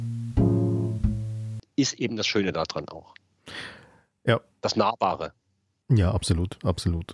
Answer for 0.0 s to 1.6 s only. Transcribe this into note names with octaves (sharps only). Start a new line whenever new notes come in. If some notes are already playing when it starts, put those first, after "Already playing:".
Already playing: A#2
F#2 A2 C#3 F3
A2